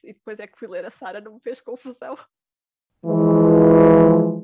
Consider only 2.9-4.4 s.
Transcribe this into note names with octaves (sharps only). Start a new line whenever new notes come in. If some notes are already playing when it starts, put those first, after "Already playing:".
E3 F3 G#3